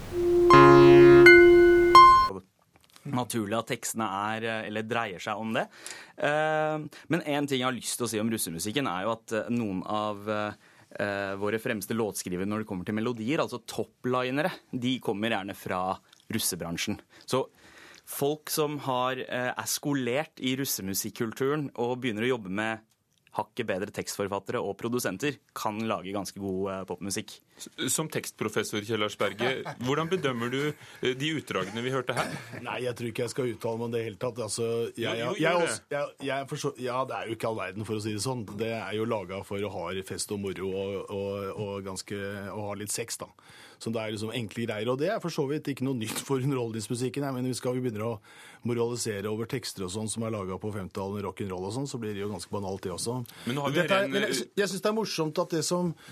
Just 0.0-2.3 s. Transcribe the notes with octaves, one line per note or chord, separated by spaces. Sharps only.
F4
C#3 C6
F#6 C7
C6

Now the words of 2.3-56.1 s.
og Naturlig at tekstene er, eh, eller dreier seg om det. Eh, Men én ting jeg har lyst til å si om russemusikken, er jo at eh, noen av eh, våre fremste låtskrivere når det kommer til melodier, altså toplinere, de kommer gjerne fra russebransjen. Så folk som har, eh, er skolert i russemusikkulturen og begynner å jobbe med hakket bedre tekstforfattere og produsenter, kan lage ganske god eh, popmusikk. Som tekstprofessor Kjell Lars Berge, hvordan bedømmer du eh, de utdragene vi hørte her? Nei, jeg tror ikke jeg skal uttale meg om det i det hele tatt. Altså, jeg, jeg, jeg, forstår, ja, det er jo ikke all verden, for å si det sånn. Det er jo laga for å ha fest og moro og, og, og, ganske, og ha litt sex, da. Så det er liksom enkle greier. Og det er for så vidt ikke noe nytt for underholdningsmusikken. Men vi skal jo begynne å moralisere over tekster og sånn som er laga på 50-tallet, rock'n'roll og sånn, så blir det jo ganske banalt, det også. Men har vi Dette men jeg, jeg syns det er morsomt at det som